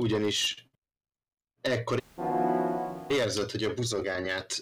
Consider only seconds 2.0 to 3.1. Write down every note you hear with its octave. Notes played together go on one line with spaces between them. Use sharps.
D#3 F3 B3 C#4 E4 F#4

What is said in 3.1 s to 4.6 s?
érzed, hogy a buzogányát